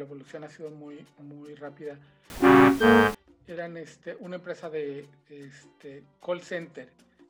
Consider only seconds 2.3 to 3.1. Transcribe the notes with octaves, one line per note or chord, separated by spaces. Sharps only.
A#2 C#3 G3 C#4 F#4
G#2 A#3 A4 G6